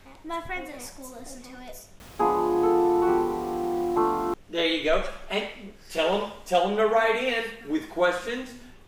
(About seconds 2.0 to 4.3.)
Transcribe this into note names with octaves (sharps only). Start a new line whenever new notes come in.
F3 G#3 B3 D4 G#4
A4
F#4
F3 G#3 B3 D4 G4
A3 D4 F4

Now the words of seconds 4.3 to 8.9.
There you go. And tell them, tell them to write in with questions,